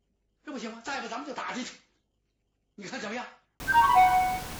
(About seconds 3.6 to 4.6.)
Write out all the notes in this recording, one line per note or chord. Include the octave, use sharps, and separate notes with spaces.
G6
A#5
C#6
B5
F#5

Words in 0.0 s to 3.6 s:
这不行吗？再不咱们就打进去。你看怎么样？